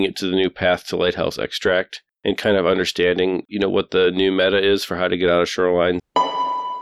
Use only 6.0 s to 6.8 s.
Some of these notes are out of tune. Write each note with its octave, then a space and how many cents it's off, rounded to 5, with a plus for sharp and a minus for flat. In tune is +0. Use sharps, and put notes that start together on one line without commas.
B5 +5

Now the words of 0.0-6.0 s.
it to the new path to Lighthouse extract and kind of understanding, you know, what the new meta is for how to get out of Shoreline.